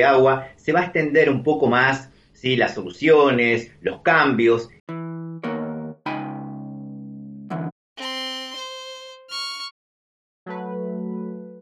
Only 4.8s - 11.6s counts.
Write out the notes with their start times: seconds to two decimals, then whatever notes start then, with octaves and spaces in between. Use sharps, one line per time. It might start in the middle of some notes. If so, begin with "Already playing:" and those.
4.89 E3
5.44 D#2 A#3 B3 A#4 C#5
6.06 C#2 D#4 G5 G#5 B5
7.50 F#2 D3 E3 F#3
7.97 C4 C6
8.56 C5
9.30 C#6 F6
10.46 F#3 A3 B4